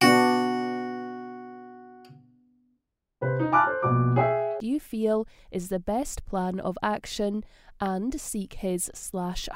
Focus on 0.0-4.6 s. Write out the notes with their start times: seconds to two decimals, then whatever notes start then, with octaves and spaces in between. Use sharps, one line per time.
0.02 B3 D4 F#4
3.21 C3 B4 C5
3.39 D#4
3.52 G#5 A5 B5 D6 F6 F#6
3.64 A4 C5
3.82 A#1 B2 F#4 D6
4.16 G#4 C#5 E5 G5 E6